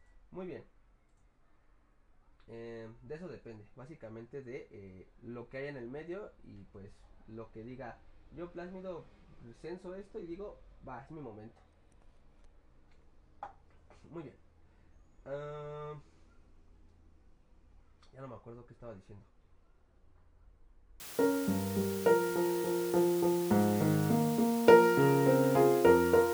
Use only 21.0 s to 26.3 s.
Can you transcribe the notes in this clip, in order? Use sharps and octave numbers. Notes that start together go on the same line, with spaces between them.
C#4 A#4
G2
G3
F3 A#4
F3
F3
F3
F3
G#2
D#3
A#3
A#3
F3 A#4
C#3
C4
F4 G#4
F2 A#4
F4 A#4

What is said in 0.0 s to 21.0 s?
Muy bien. Eh, de eso depende, básicamente de eh, lo que hay en el medio y pues lo que diga, yo plásmido, censo esto y digo, va, es mi momento. Muy bien. Ah, ya no me acuerdo qué estaba diciendo.